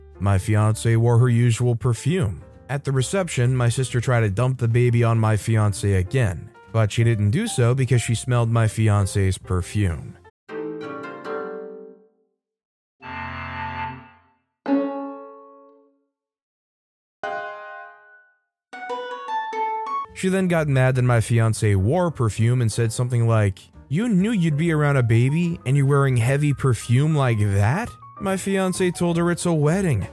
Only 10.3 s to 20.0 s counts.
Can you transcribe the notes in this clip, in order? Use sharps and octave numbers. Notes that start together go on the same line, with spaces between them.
E3 A3 D#4 G4 C5
C#3 G3 C#4 B4 G5
A#3 F4 C5 F5
F#3 G3 A3 B3 C4
F2 C3 A#3 A5
C#4 A4
G#4 D#5 F5 G5 C6 F#6
F#5
B4
C#5
A5
A4
C#6